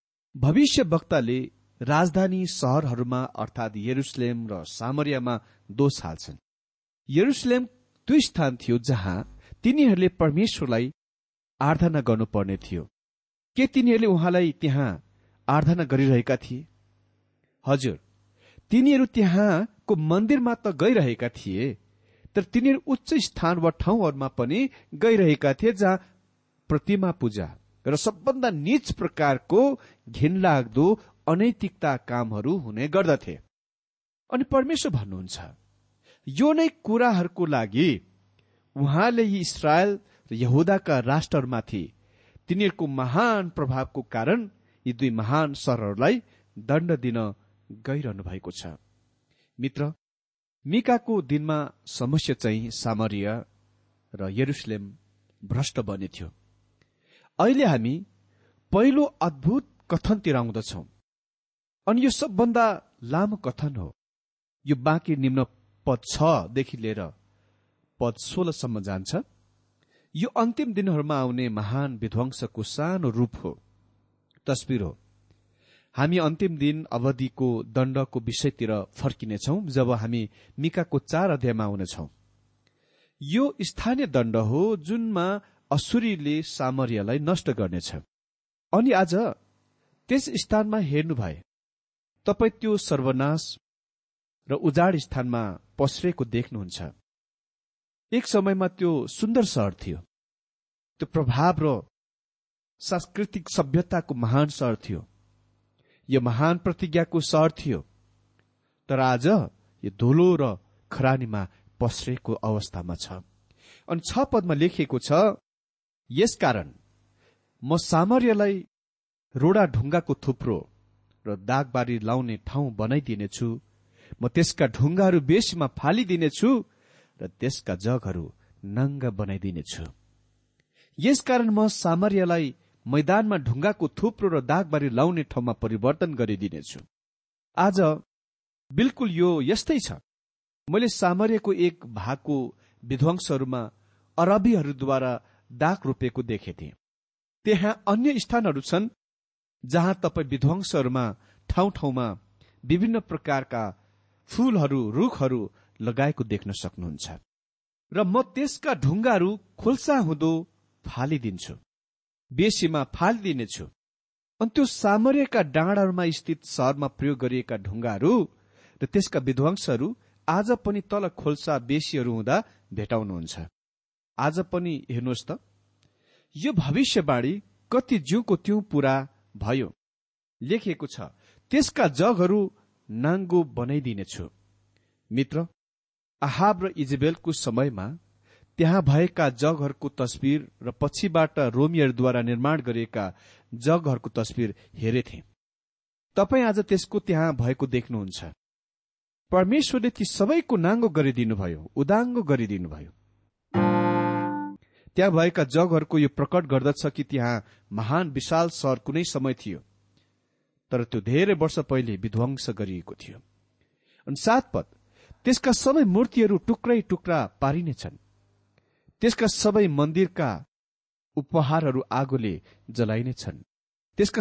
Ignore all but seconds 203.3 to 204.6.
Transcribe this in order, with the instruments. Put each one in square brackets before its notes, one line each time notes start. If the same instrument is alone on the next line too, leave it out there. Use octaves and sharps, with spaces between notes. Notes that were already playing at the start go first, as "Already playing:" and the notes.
[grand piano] A#2 [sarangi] F3 [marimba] G3 [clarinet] D4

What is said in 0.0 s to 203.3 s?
भविष्य वक्ताले राजधानी सहरहरूमा अर्थात यरुसलेम र सामर्यामा दोष हाल्छन् यरुसलेम त्यो स्थान थियो जहाँ तिनीहरूले परमेश्वरलाई आराधना गर्नुपर्ने थियो। के तिनीहरूले उहाँलाई त्यहाँ आराधना गरिरहेका थिए? हजुर तिनीहरू त्यहाँको मन्दिरमा त गइरहेका थिए तर तिनीहरू उच्च स्थान वा ठाउँहरूमा पनि गइरहेका थिए जहाँ प्रतिमा पूजा र सबभन्दा निच प्रकारको घिनलाग्दो अनैतिकता कामहरू हुने गर्दथे। अनि परमेश्वर भन्नुहुन्छ यो नै कुराहरूको लागि उहाँले यी इसरायल र यहुदाका राष्ट्रहरूमाथि तिनीहरूको महान प्रभावको कारण यी दुई महान सहरहरूलाई दण्ड दिन गइरहनु भएको छ। मित्र मिकाको दिनमा समस्या चाहिँ सामर्य र यरुसलेम भ्रष्ट बनेथ्यो अहिले हामी पहिलो अद्भुत कथनतिर आउँदछौ। अनि यो सबभन्दा लामो कथन हो। यो बाँकी निम्न पद छदेखि लिएर पद सोह्रसम्म जान्छ। यो अन्तिम दिनहरूमा आउने महान विध्वंसको सानो रूप हो। तस्विर हो। हामी अन्तिम दिन अवधिको दण्डको विषयतिर फर्किनेछौ जब हामी मिकाको चार अध्यायमा आउनेछौ। यो स्थानीय दण्ड हो जुनमा असुरीले सामर्यलाई नष्ट गर्नेछ। अनि आज त्यस स्थानमा हेर्नु भए तपाईँ त्यो सर्वनाश र उजाड स्थानमा पस्रेको देख्नुहुन्छ। एक समयमा त्यो सुन्दर सहर थियो। त्यो प्रभाव र सांस्कृतिक सभ्यताको महान सहर थियो। यो महान प्रतिज्ञाको सहर थियो। तर आज यो धुलो र खरानीमा पस्रेको अवस्थामा छ। अनि छ पदमा लेखिएको छ यसकारण म सामर्यलाई रोडा ढुङ्गाको थुप्रो र दागबारी लाउने ठाउँ बनाइदिनेछु। म त्यसका ढुङ्गाहरू बेसीमा फालिदिनेछु र त्यसका जगहरू नङ्गा बनाइदिनेछु। यसकारण म सामर्यलाई मैदानमा ढुङ्गाको थुप्रो र दागबारी लाउने ठाउँमा परिवर्तन गरिदिनेछु। आज बिल्कुल यो यस्तै छ। मैले सामर्यको एक भागको विध्वंसहरूमा अरबीहरूद्वारा दाग रोपेको देखेथे। त्यहाँ अन्य स्थानहरू छन् जहाँ तपाईँ विध्वंसहरूमा ठाउँ ठाउँमा विभिन्न प्रकारका फूलहरू रुखहरू लगाएको देख्न सक्नुहुन्छ। र म त्यसका ढुङ्गाहरू खोल्सा हुँदो फालिदिन्छु। बेसीमा फालिदिनेछु। अनि त्यो सामर्यका डाँडाहरूमा स्थित सहरमा प्रयोग गरिएका ढुङ्गाहरू र त्यसका विध्वंसहरू आज पनि तल खोल्सा बेसीहरू हुँदा भेटाउनुहुन्छ। आज पनि हेर्नुहोस् त यो भविष्यवाणी कति जिउको त्यो पूरा भयो। लेखिएको छ त्यसका जगहरू नाङ्गो बनाइदिनेछु। मित्र आहाब र इजबेलको समयमा त्यहाँ भएका जगहरूको तस्विर र पछिबाट रोमियरद्वारा निर्माण गरिएका जगहरूको तस्विर हेरेथे। तपाईँ आज त्यसको त्यहाँ भएको देख्नुहुन्छ। परमेश्वरले ती सबैको नाङ्गो गरिदिनुभयो उदाङ्गो गरिदिनुभयो।